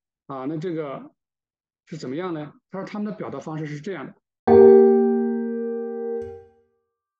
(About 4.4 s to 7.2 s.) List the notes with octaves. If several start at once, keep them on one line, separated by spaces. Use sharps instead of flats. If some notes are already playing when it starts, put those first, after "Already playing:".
A#3 G4 A#4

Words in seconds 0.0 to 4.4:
啊。那这个是怎么样呢？他说他们的表达方式是这样的：